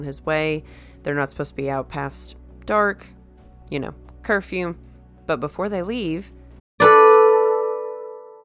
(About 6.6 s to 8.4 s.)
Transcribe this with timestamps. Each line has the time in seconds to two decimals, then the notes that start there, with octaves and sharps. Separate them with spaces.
6.80 A4 B4 D5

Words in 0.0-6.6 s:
his way. They're not supposed to be out past dark, you know, curfew. But before they leave,